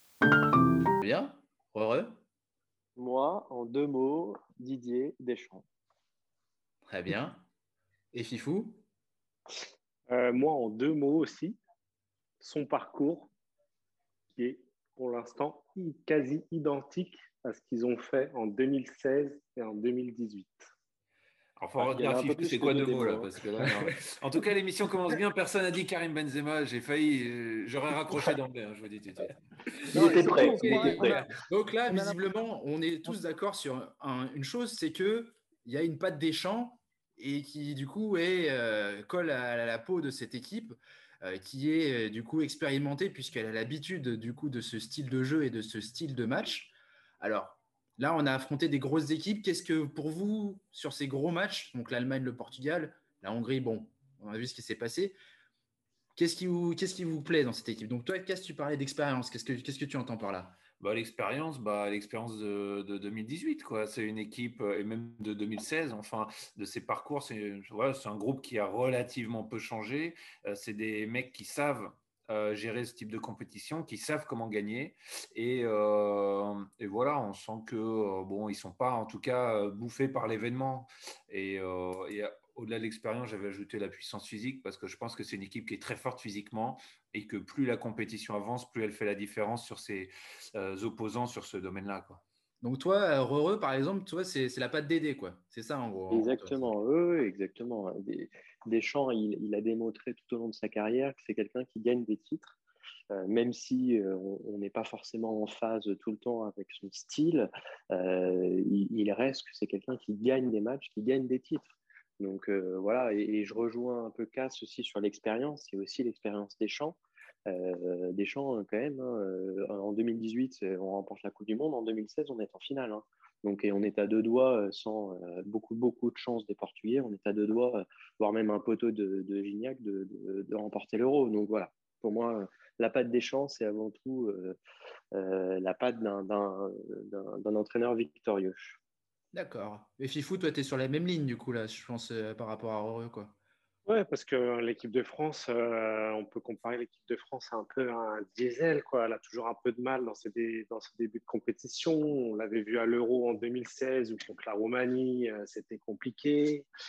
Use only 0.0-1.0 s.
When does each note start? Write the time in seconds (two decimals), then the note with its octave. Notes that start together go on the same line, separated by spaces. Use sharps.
0.21 D3 A3 D4 G6
0.32 F6
0.43 E6
0.53 F2 C3 E3 D6
0.86 G3 A#5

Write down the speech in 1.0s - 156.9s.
bien. Rereux Moi, en deux mots, Didier Deschamps. Très bien. Et Fifou Euh, moi, en deux mots aussi, son parcours, qui est pour l'instant quasi identique à ce qu'ils ont fait en 2016 et en 2018. Alors, faut Ah, Fifou, c'est quoi deux mots là hein. parce que là, non. En tout cas, l'émission commence bien. Personne n'a dit Karim Benzema. J'ai failli. euh, J'aurais raccroché d'emblée. hein, je vous dis tout de suite. Non, était prêt, a-. Donc là, visiblement, on est tous d'accord sur un- une chose, c'est que il y a une patte des champs et qui du coup est, euh, colle à, la peau de cette équipe euh, qui est euh, du coup expérimentée puisqu'elle a l'habitude du coup de ce style de jeu et de ce style de match. Alors là, on a affronté des grosses équipes. Qu'est-ce que pour vous sur ces gros matchs, donc l'Allemagne, le Portugal, la Hongrie, bon, on a vu ce qui s'est passé. Qu'est-ce qui vous, qui vous plaît dans cette équipe? Donc toi, que tu parlais d'expérience Qu'est-ce que, que tu entends par là? Bah, l'expérience, bah, de 2018, quoi. C'est une équipe, euh, et même de 2016, enfin, de ces parcours, c'est ouais, c'est un groupe qui a relativement peu changé. Euh, c'est des mecs qui savent euh, gérer ce type de compétition, qui savent comment gagner. Et, euh, voilà, on sent que, euh, bon, ils sont pas, en tout cas, bouffés par l'événement. Et, et au-delà de l'expérience, j'avais ajouté la puissance physique parce que je pense que c'est une équipe qui est très forte physiquement et que plus la compétition avance, plus elle fait la différence sur ses opposants sur ce domaine-là. Quoi. Donc toi, euh, Rereux, par exemple, toi, c'est c'est la patte d'aider, quoi. C'est ça, en gros. Exactement, oui, oui, exactement. Des- Deschamps, il, il a démontré tout au long de sa carrière que c'est quelqu'un qui gagne des titres, Euh, même si euh, on n'est pas forcément en phase tout le temps avec son style. euh, il, il reste que c'est quelqu'un qui gagne des matchs, qui gagne des titres. Donc voilà, et, et je rejoins un peu Cass aussi sur l'expérience, c'est aussi l'expérience Deschamps. Euh, Deschamps, quand même, hein, euh, en 2018, on remporte la Coupe du Monde, en 2016, on est en finale. hein. Donc, on est à deux doigts, euh, sans euh, beaucoup, beaucoup de chance des Portugais, on est à deux doigts, euh, voire même un poteau de, Gignac, de, remporter l'euro. Donc voilà, pour moi, euh, la patte des champs, c'est avant tout euh, euh, la patte d'un- entraîneur victorieux. D'accord. Et Fifou, toi, tu es sur la même ligne, du coup, là, je pense, euh, par rapport à Heureux, quoi. Ouais, parce que l'équipe de France, euh, on peut comparer l'équipe de France à un peu un diesel, quoi. Elle a toujours un peu de mal dans ses, débuts de compétition. On l'avait vu à l'Euro en 2016 ou contre la Roumanie, euh, c'était compliqué.